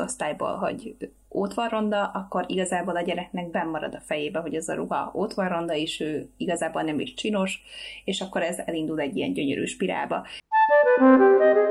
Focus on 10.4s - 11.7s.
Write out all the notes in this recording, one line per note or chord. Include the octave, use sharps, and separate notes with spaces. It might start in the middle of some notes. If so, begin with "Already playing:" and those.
A5
D5
B4
C4
G4
D#5
G#4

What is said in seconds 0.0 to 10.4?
osztályból, hogy ótvarronda, akkor igazából a gyereknek benn marad a fejébe, hogy ez a ruha ótvarronda, és ő igazából nem is csinos, és akkor ez elindul egy ilyen gyönyörű spirálba.